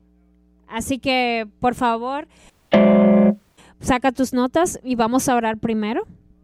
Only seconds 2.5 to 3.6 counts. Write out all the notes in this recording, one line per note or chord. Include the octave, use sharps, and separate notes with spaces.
F#3 G#3 C5 D5 E5